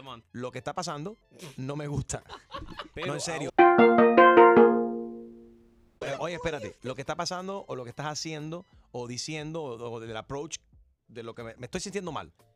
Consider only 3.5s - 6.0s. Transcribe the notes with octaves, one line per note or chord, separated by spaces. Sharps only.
F4 G5
A#3 F5
A#3 D#5
F4 C5
F4 A#4
A#3 G#4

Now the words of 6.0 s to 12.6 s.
ahora- Oye, espérate. Lo que está pasando o lo que estás haciendo o diciendo o, o del approach de lo que me, me estoy sintiendo mal